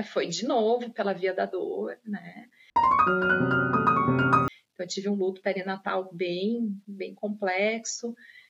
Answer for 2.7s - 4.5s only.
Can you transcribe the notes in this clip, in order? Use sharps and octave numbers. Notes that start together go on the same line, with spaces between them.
A#5
C6
C#6
D#6
F#3 F6
F6
F#6
C3
F6
A3 D#6
D#6
C#6
C3
F6
D#6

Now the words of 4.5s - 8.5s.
Então eu tive um luto perinatal bem, bem complexo.